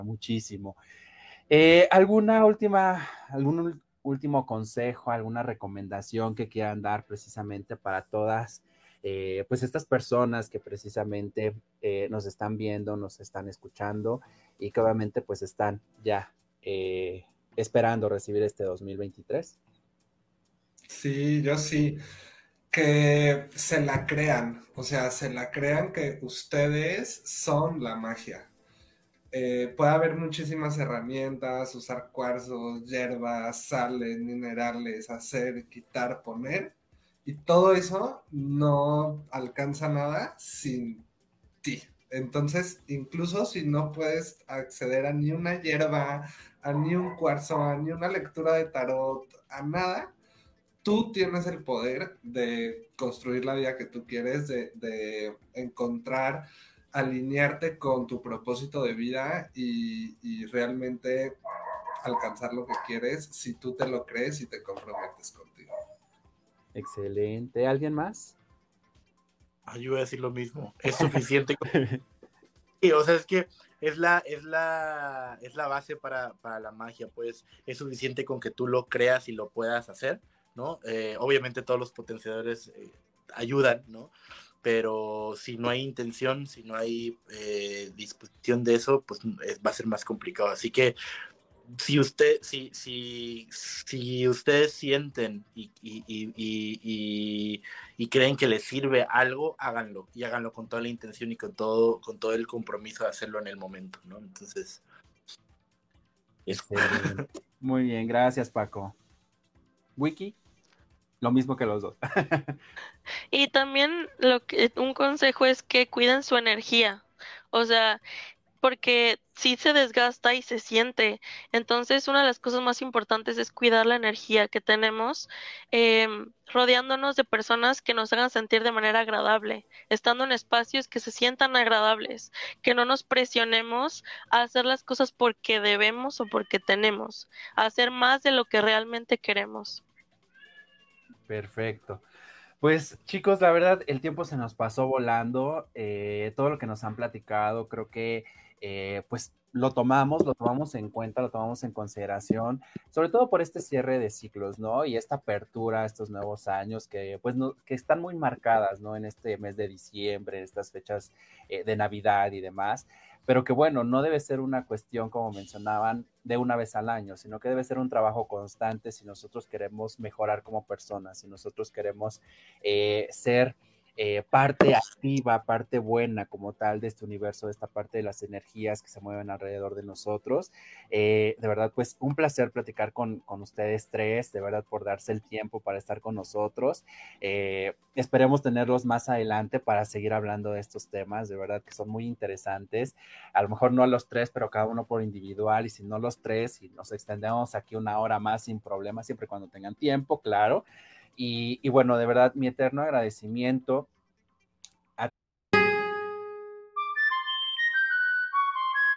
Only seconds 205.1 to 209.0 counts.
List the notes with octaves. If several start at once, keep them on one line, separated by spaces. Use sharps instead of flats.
G#4
D6
A6
C6
G7
A#6
G6
F#6
C#6
C6
G#6